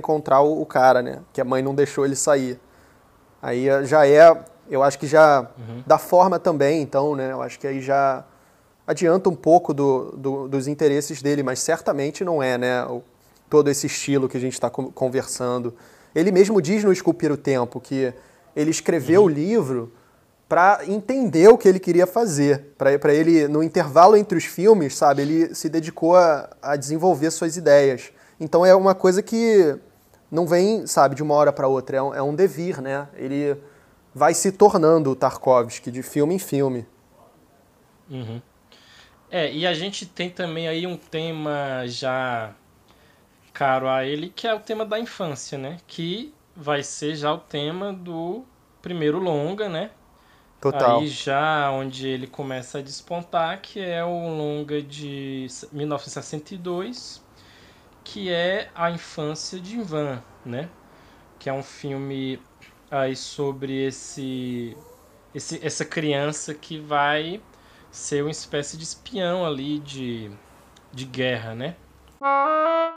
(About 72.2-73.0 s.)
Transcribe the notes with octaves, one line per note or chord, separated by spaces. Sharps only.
C#4
D#4
E4